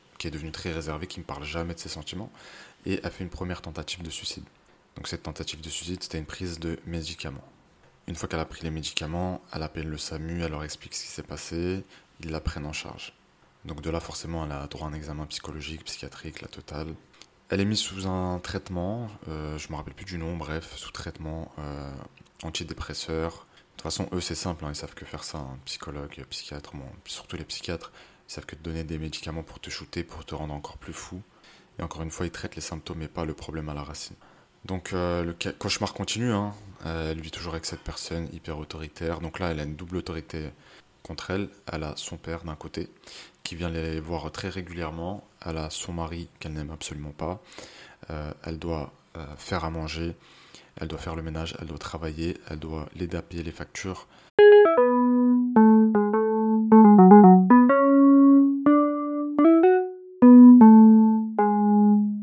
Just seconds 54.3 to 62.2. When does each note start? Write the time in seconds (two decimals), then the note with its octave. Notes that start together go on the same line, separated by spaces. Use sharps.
54.39 G#4
54.52 G#4
54.65 E4
54.77 B3
55.56 A3
55.95 G#3
56.13 A3
56.72 A3
56.85 G#3
56.98 F#3
57.11 G#3
57.24 F#3
57.50 B3
57.69 C#4
58.66 D4
59.39 D4
59.45 E4
59.63 F#4
60.22 B3
60.61 A3
61.39 G#3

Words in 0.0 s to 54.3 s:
qui est devenue très réservée, qui me parle jamais de ses sentiments, et elle fait une première tentative de suicide. Donc cette tentative de suicide, c'était une prise de médicaments. Une fois qu'elle a pris les médicaments, elle appelle le SAMU, elle leur explique ce qui s'est passé, ils la prennent en charge. Donc de là, forcément, elle a droit à un examen psychologique, psychiatrique, la totale. Elle est mise sous un traitement, euh, je me rappelle plus du nom, bref, sous traitement euh, antidépresseur. De toute façon, eux, c'est simple, hein, ils savent que faire ça, un psychologue, psychiatre, bon, surtout les psychiatres, ils savent que te donner des médicaments pour te shooter, pour te rendre encore plus fou. Et encore une fois, ils traitent les symptômes et pas le problème à la racine. Donc euh, le cauchemar continue, hein. euh, elle vit toujours avec cette personne hyper autoritaire. Donc là, elle a une double autorité contre elle. Elle a son père d'un côté, qui vient les voir très régulièrement. Elle a son mari qu'elle n'aime absolument pas. Euh, elle doit faire à manger, elle doit faire le ménage, elle doit travailler, elle doit l'aider à payer les factures.